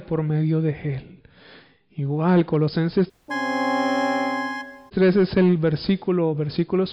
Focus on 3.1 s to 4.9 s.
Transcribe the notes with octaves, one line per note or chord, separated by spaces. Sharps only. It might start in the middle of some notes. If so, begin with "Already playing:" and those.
C3 C4 C#4 G#5 C6